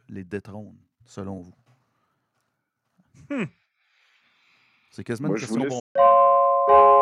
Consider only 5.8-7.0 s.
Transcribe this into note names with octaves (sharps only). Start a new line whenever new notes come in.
C#5 F5 C6
G#4 C#5 F5 G#5 C6